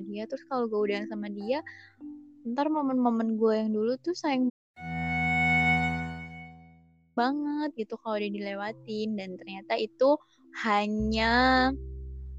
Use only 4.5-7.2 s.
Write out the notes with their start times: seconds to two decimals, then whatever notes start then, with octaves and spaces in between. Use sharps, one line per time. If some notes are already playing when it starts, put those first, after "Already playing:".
4.80 E2 F#5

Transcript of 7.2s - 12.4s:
banget gitu kalau udah dilewatin. Dan ternyata itu hanya